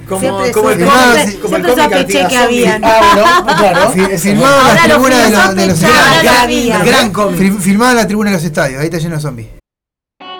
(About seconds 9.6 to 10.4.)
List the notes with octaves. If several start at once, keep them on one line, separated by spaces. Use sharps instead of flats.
F#4